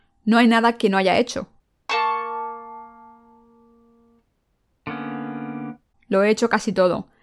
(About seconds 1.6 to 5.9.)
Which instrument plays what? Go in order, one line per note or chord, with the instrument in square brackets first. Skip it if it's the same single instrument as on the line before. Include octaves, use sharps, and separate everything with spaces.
[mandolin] A#3 A5 C#6
[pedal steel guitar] D3 A#3 B3 C#4